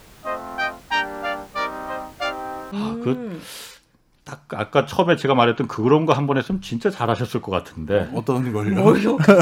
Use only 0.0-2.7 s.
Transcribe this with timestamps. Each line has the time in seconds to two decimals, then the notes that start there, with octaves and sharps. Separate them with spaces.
0.25 A3 C4 F4 C5 D#5
0.59 D#5 G5
0.91 G3 A#3 D4 G4 G5 A#5
1.23 D5 F5
1.55 G3 C4 D#4 G4 A#4 D5
1.88 C5 D#5
2.20 C4 D#4 G4 D5 F5